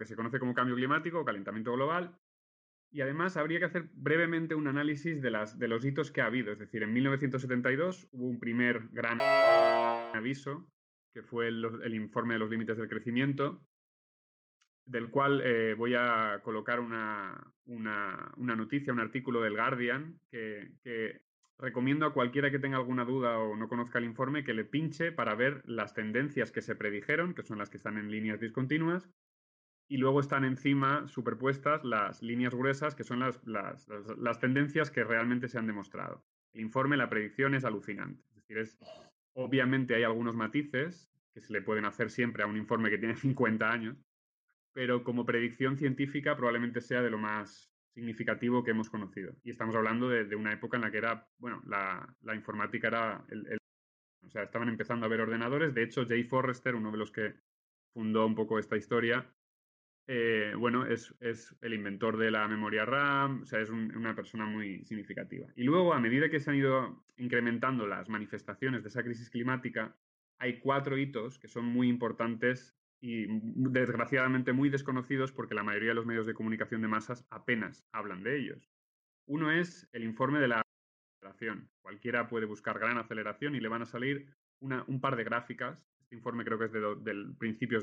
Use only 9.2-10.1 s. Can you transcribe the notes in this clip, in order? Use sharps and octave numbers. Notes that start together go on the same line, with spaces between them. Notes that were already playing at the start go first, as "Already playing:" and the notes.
Already playing: C#3 E5
A#2